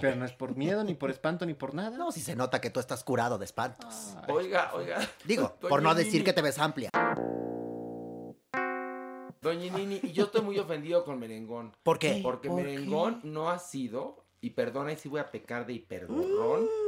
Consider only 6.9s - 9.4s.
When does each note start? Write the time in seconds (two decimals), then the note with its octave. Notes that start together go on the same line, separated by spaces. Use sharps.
6.94 E3 F3 A3 A#3 D4
7.17 A#1
8.54 C4 F#4